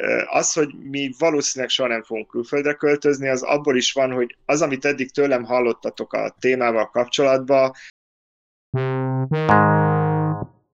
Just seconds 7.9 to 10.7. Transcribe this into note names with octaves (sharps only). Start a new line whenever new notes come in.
C3
D#3
G#2 G#3